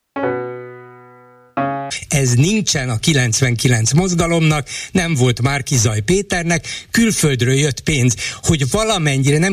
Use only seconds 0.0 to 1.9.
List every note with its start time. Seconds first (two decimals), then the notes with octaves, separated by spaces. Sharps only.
0.16 C#4
0.23 B2 B3
1.57 C#3 C#4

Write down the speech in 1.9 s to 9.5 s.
Ez nincsen a 99 mozgalomnak, nem volt Márkizaj Péternek, külföldről jött pénz, hogy valamennyire nem